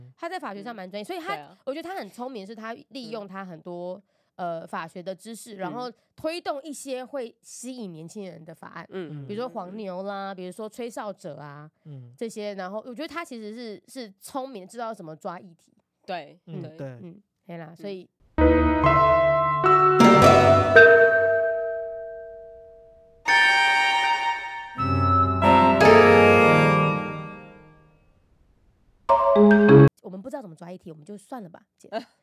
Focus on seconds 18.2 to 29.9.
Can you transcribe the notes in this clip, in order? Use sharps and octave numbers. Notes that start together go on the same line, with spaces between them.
D#2 D#4 E4 B4
D3 E5 C6
F#4 E6
G3 A#3
G2 B3 D5 E5
A#4 E5 G6
G5 A#5 A6 C#7
F#2 C3 E6
F3 G3 C4 D4 E5 A#5
G2 F3 A#3 G#4 A4 D#5
D#3 G3
C#5 E5 A#5 C6 D6
G#3 G#4
G6
C#3 C#4 E4 G#4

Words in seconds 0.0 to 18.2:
他在法学上蛮专业，所以他我觉得他很聪明，是他利用他很多呃法学的知识，然后推动一些会吸引年轻人的法案，嗯，比如说黄牛啦，比如说吹哨者啊，嗯，这些。然后我觉得他其实是是聪明，知道怎么抓议题。对，嗯，对，嗯，对啦，所以。